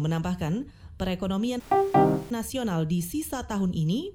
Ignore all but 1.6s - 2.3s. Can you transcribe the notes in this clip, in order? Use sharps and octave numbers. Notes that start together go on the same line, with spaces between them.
G4
C2 C3 D#3 G4